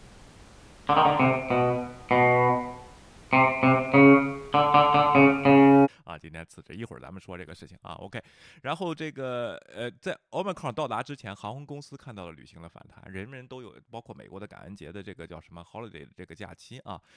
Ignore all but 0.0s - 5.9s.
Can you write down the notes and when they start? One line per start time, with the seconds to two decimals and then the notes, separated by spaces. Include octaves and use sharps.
0.89 D3
0.97 D#3
1.05 D3
1.20 C3
1.50 B2
2.11 B2
3.33 C3
3.63 C3
3.94 C#3
4.54 D3
4.74 D3
4.94 D3
5.15 C#3
5.45 C#3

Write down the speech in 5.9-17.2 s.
啊，今天辞职。一会儿咱们说这个事情啊。OK，然后这个呃，在 Omicron 到达之前，航空公司看到了旅行的反弹，人人都有，包括美国的感恩节的这个叫什么 holiday 的这个假期啊，